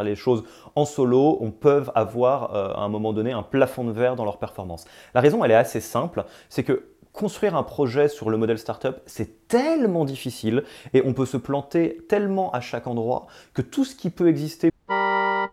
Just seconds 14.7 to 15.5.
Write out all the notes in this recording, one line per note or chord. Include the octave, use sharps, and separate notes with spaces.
G3 A#4 B5